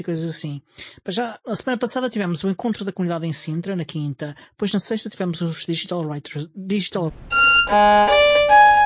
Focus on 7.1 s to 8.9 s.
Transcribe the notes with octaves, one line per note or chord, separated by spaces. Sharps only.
F6
G#3
D5
G#5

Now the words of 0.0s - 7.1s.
coisas assim. Mas já, a semana passada tivemos o encontro da comunidade em Sintra, na quinta. Depois na sexta tivemos os Digital Writers, Digital